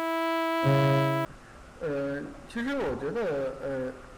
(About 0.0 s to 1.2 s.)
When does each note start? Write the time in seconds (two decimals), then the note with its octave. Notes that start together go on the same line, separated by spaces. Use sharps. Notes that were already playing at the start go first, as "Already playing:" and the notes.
Already playing: E4
0.63 C#3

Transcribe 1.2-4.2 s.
呃，其实我觉得呃，